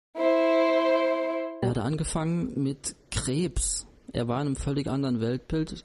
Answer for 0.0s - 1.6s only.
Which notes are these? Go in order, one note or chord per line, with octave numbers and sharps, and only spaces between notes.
E4 C5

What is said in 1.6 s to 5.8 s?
Er hat angefangen mit Krebs. Er war in einem völlig anderen Weltbild